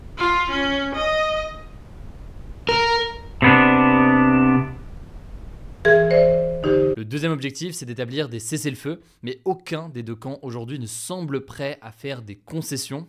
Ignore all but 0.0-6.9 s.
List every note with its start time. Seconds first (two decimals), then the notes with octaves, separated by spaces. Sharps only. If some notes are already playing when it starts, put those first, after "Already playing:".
0.18 F4
0.50 C#4
0.95 D#5
2.69 A#4
3.42 C3 B3 D4
5.85 E3 G#4 A#4 G#6
6.10 E3 C5 D5
6.63 D3 D#4 G4 C5